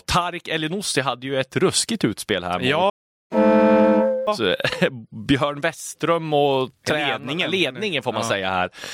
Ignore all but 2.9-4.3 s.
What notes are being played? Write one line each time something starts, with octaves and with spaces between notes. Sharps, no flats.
G#3 A3 D#4 C5